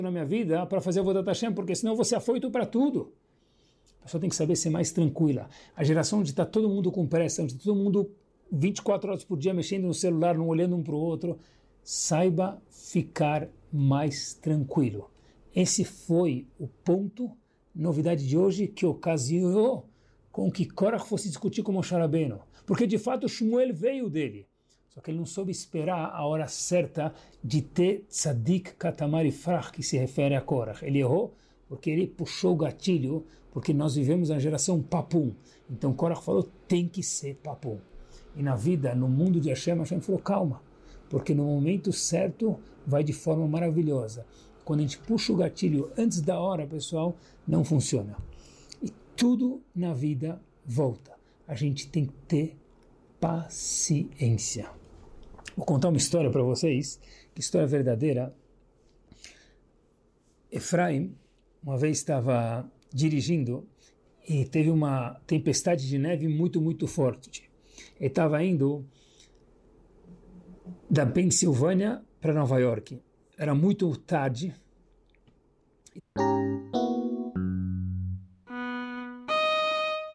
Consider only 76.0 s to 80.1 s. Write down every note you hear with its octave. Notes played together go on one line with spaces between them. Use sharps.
G#2 C#4 G4 A#5
A#3 B3 E4 F#4
F#2
B3
D#5